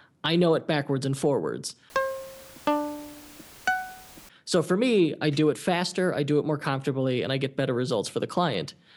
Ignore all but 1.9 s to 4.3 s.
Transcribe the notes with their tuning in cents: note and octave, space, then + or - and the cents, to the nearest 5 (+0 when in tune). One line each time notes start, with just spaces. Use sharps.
C5 +35
D4 +10
F#5 +10